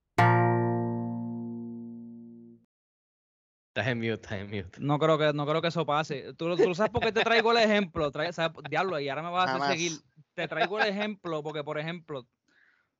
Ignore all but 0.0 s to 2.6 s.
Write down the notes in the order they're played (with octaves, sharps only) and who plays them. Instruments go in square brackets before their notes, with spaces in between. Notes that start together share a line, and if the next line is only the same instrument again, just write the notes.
[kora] A#2 F3 A#4